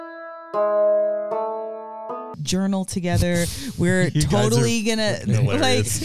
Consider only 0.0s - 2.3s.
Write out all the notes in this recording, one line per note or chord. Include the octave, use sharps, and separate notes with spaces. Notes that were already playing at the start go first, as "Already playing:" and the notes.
Already playing: E4
G#3
A3
B3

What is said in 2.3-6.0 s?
journal together. We're totally gonna like